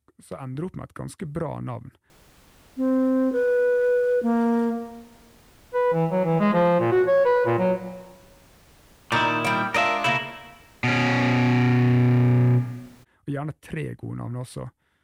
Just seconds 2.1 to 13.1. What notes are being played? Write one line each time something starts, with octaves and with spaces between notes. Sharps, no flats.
C4
B4
A#3
B4
E3
F#3
E3
G#3
F3
A#2
F#4
C#5
B4
A#2
F#3
A#2 D#3 D#4 E4 D5 A#5
G3 G5
G#3 D4 F4 A#4 D#5 E5
C#3 A3 A#3 E4 A#4
B2 C#4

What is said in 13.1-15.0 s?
Og gjerne tre gode navn også.